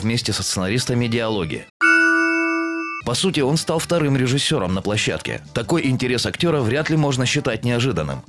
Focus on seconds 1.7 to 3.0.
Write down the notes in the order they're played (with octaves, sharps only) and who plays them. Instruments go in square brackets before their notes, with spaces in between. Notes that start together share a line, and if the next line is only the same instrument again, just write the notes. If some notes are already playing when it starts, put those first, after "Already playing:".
[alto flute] E4 [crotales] D6 C#7 E7 [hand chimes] F6 F#6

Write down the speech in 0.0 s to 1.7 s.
вместе со сценаристами диалоги.